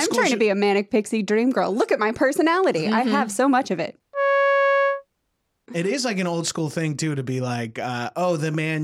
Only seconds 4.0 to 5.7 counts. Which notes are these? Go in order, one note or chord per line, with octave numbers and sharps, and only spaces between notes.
C#5